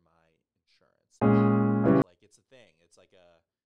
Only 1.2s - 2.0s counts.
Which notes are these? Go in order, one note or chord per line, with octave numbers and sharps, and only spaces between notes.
A#2 G#3 C#4 G#4
C#3 E3 G3 C#4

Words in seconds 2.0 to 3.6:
Like it's a thing. It's like a,